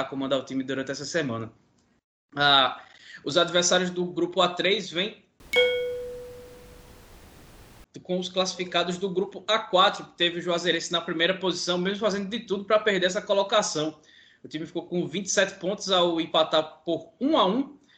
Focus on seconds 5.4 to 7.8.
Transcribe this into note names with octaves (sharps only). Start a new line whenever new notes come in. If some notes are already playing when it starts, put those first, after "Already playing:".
B4 C#7